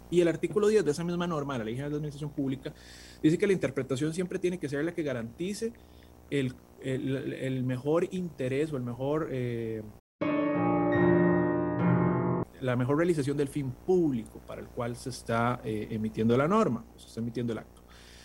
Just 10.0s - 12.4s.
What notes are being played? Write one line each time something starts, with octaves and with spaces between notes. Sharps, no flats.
D4 D#4 A4 C#5 D#5
A#1
F2 B2 A#6
F1 B2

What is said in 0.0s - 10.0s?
Y el artículo 10 de esa misma norma, la Ley General de Administración Pública, dice que la interpretación siempre tiene que ser la que garantice el, el, mejor interés o el mejor, eh,